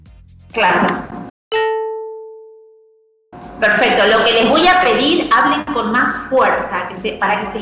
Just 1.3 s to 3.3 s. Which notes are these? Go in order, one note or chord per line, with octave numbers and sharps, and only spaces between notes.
A4 A5 A#6